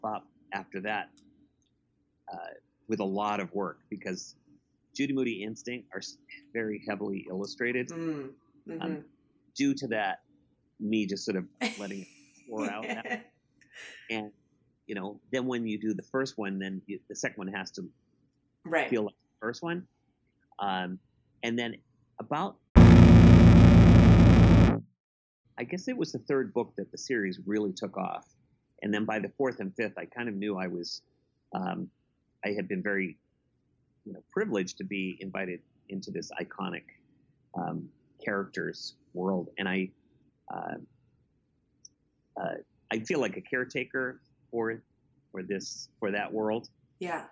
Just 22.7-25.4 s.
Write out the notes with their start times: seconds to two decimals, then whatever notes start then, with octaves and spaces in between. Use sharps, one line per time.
22.76 A1 F2 A#2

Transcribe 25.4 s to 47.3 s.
I guess it was the third book that the series really took off. And then by the fourth and fifth, I kind of knew I was, um, I had been very, you know, privileged to be invited into this iconic um, characters world. And I, uh, uh, I feel like a caretaker for for this for that world. Yeah.